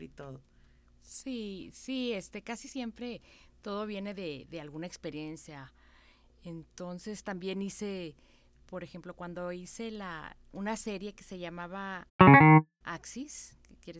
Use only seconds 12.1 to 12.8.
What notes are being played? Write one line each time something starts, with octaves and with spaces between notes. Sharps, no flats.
F#3
C#3
C#4
D#3